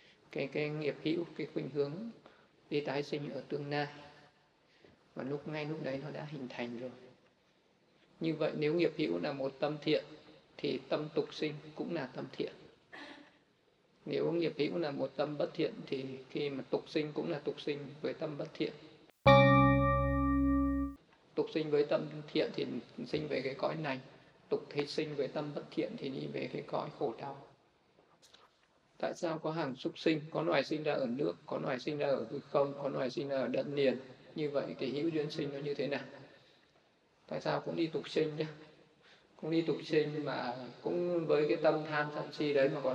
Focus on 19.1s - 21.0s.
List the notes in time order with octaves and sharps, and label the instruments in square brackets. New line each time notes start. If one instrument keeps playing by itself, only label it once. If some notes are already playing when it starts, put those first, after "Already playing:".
[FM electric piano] C2 C#4 D6 A#6